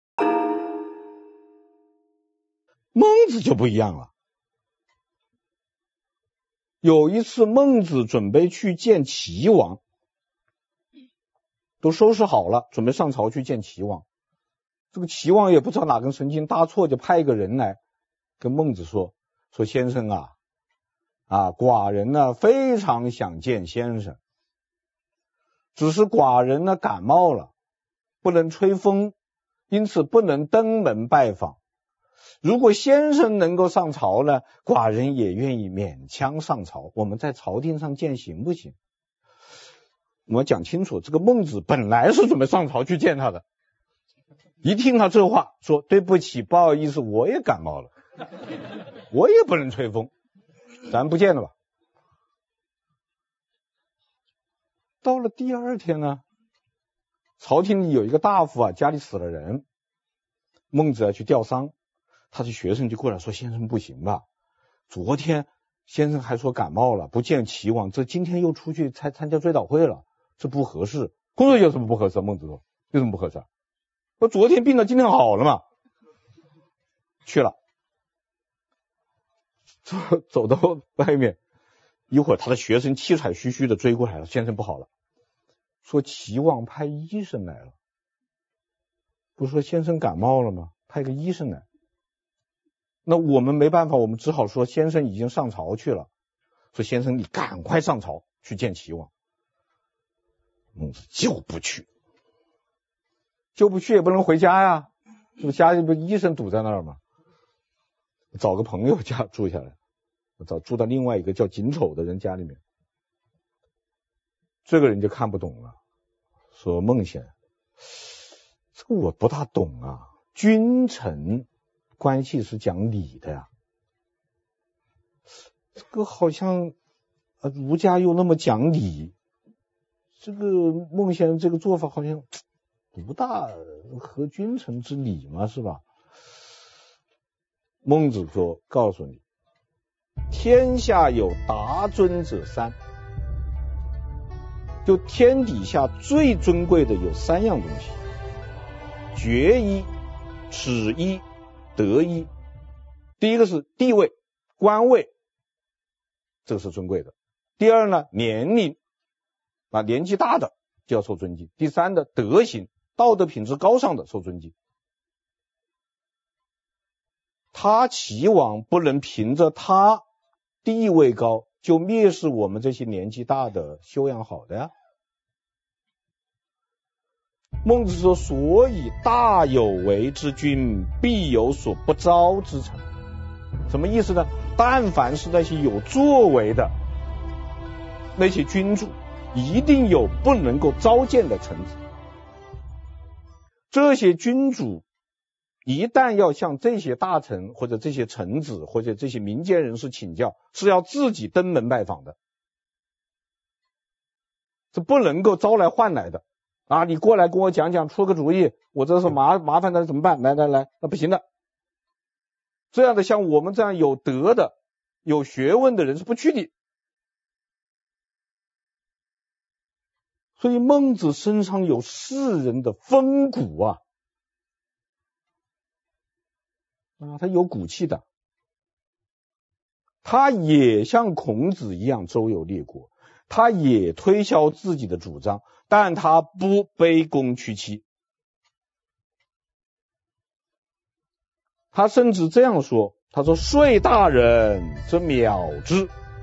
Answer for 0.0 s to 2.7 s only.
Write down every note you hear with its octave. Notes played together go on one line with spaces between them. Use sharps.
D#4 E4 G#4 F5 A#5